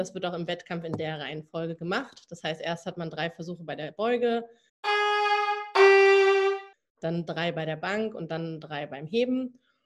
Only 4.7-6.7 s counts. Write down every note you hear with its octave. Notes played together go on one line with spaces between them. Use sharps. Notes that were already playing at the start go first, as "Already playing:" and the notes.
G#4
G4